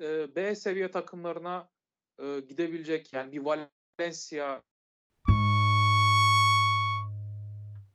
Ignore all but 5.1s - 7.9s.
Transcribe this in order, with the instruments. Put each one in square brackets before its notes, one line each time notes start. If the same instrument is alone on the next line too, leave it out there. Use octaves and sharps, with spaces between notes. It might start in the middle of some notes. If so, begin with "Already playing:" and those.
[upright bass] G#2 [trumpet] C#6